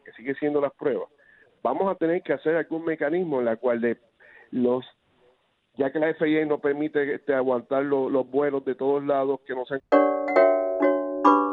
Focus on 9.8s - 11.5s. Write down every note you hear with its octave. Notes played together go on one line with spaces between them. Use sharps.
D4 G4 A#4 C#5 D5 F#5
F#5
F#4 A#4 C#5 E5 G5
D4 F#4 C#5
D4 G4 B4 B5 D6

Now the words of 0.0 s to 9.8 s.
que sigue siendo las pruebas, vamos a tener que hacer algún mecanismo en la cual de los ya que la FIA no permite este, aguantar los vuelos de todos lados que no sean